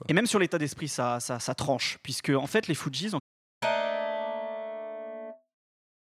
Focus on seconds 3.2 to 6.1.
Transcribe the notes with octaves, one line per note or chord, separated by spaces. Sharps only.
A3 A#3 D4 D#5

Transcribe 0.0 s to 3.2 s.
Et même sur l'état d'esprit, ça, ça, ça tranche, puisque en fait, les Fugees, en